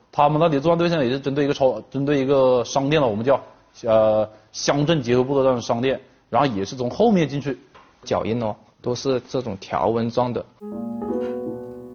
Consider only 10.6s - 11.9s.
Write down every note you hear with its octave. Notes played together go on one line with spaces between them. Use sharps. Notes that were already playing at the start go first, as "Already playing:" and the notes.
Already playing: G#3 G#4
A#2
G#4
B3 F#4
B2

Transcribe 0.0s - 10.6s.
他们那里作案对象也是针对一个超，针对一个商店了，我们叫呃乡镇结合部的这种商店，然后也是从后面进去。脚印哦，都是这种条纹状的。